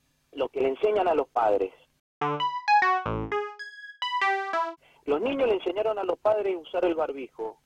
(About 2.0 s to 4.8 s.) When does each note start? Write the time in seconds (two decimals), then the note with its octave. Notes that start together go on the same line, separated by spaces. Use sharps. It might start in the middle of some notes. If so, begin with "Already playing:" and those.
2.21 D3
2.40 B5
2.68 G#5
2.82 F#4
3.06 A1
3.32 G#4
3.59 G#6
4.02 B5
4.21 G4
4.53 E4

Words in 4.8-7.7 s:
Los niños le enseñaron a los padres usar el barbijo.